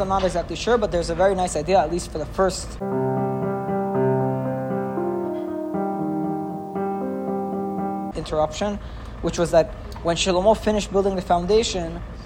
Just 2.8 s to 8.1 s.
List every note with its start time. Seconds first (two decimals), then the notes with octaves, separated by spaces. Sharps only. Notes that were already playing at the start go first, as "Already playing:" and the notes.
Already playing: C3 G3 C4
2.92 C3
3.17 G3
3.42 G3
3.68 G3
3.94 C3
4.20 C4
4.45 C4
4.70 G3
4.97 F4
5.23 D#4
5.48 D#4
5.74 G3
5.99 D#3
6.24 G3
6.50 G3
6.75 G3
7.01 C4
7.27 G3
7.52 G3
7.78 G3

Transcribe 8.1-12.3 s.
interruption, which was that when Shlomo finished building the foundation,